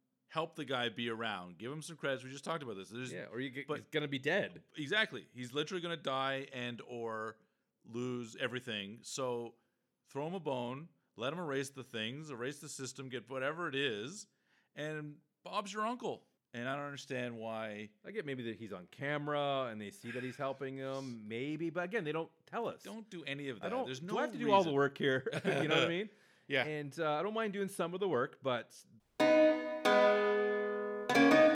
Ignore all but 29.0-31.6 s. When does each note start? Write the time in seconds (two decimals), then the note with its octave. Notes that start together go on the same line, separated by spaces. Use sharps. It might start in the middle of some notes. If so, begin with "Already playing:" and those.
29.20 B3 D#4
29.85 G#3 B3
31.09 B3
31.15 A#3 C#4
31.31 B3 D#4